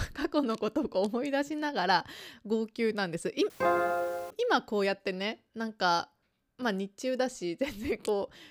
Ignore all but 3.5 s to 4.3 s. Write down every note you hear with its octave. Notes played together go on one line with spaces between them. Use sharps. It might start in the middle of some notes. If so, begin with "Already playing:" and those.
F4 G#4 C5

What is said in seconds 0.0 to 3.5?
過去のことをこ思い出しながら号泣なんです。